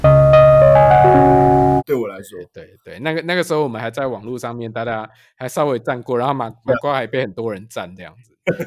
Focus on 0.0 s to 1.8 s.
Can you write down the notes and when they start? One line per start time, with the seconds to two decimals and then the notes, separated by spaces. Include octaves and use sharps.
0.04 C#2 C#3 D#5
0.33 D#5
0.62 C#5
0.75 G#5
0.91 F#5
1.04 F#4
1.14 C#4